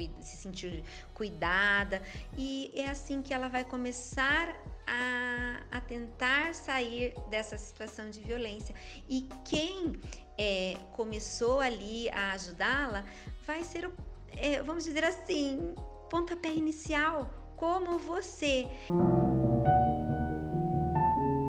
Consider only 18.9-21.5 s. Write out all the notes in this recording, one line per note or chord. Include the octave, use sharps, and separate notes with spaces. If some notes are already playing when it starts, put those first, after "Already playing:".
Already playing: F3
C2
C2
A#2
D#2 F#5
D#3
D#2
D#3
F3
D#2
D#2 A5
C#3